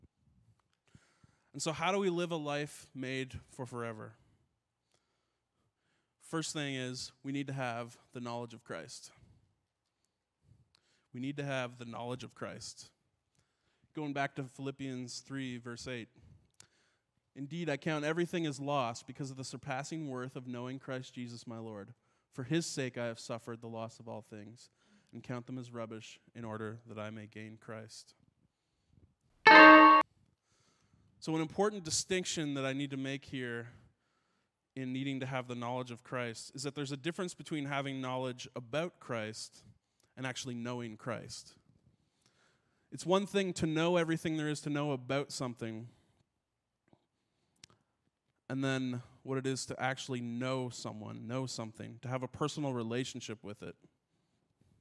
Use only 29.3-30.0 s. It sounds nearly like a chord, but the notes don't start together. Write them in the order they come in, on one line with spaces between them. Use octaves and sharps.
A4 D#4 C5 C#5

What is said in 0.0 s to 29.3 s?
And so, how do we live a life made for forever? First thing is, we need to have the knowledge of Christ. We need to have the knowledge of Christ. Going back to Philippians 3, verse 8. Indeed, I count everything as lost because of the surpassing worth of knowing Christ Jesus my Lord. For his sake I have suffered the loss of all things and count them as rubbish in order that I may gain Christ.